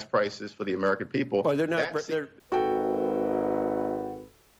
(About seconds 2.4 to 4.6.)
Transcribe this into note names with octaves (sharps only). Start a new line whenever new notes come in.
G#1 F#4 A4 B4 G5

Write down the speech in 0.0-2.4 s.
prices for the American people. Well, they're not. They're,